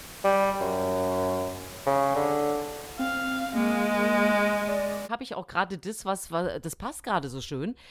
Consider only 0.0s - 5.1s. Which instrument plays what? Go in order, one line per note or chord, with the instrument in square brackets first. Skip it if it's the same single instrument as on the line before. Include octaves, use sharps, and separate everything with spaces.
[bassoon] G3
F#2
C#3
D3
[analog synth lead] C4 [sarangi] F5
[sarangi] G#3 [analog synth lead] A#3
[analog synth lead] D5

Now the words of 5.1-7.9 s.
habe ich auch gerade das, was, was das passt gerade so schön,